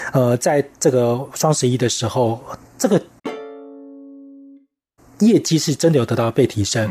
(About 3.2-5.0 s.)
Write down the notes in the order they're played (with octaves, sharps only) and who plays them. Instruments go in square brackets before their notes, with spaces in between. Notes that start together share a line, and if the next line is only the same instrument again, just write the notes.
[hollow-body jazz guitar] C#4 A4 D5 F5